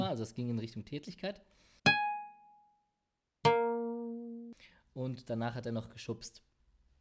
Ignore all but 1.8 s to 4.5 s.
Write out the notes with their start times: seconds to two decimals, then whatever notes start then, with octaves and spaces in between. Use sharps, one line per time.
1.86 G#5
3.45 A#3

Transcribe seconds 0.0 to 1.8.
war, also es ging in Richtung Tätigkeit.